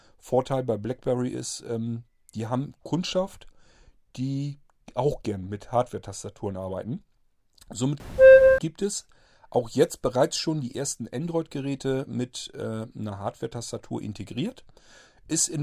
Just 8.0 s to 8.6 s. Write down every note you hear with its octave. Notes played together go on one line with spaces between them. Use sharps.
C5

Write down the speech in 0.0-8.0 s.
Vorteil bei BlackBerry ist, ähm, die haben Kundschaft, die auch gern mit Hardware-Tastaturen arbeiten. Somit